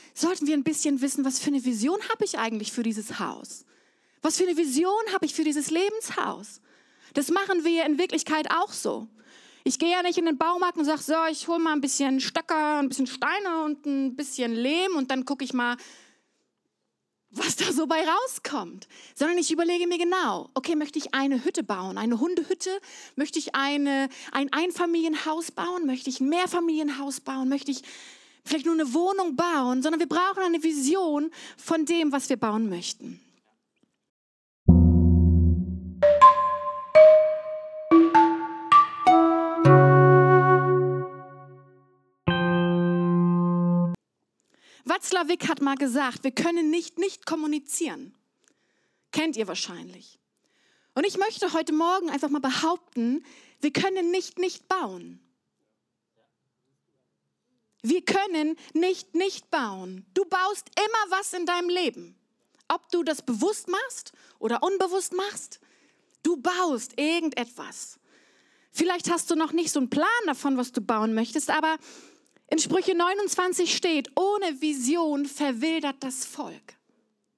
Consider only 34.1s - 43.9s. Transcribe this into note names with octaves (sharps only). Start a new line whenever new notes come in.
E2 F3 F#3 B3
D5
C6
D#5
E4
A5
D6
E4 F#5
C#3 F#4
F3 G5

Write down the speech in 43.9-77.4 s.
Watzlawick hat mal gesagt, wir können nicht nicht kommunizieren. Kennt ihr wahrscheinlich. Und ich möchte heute Morgen einfach mal behaupten, wir können nicht nicht bauen. Wir können nicht nicht bauen. Du baust immer was in deinem Leben. Ob du das bewusst machst oder unbewusst machst, du baust irgendetwas. Vielleicht hast du noch nicht so einen Plan davon, was du bauen möchtest, aber in Sprüche 29 steht, ohne Vision verwildert das Volk.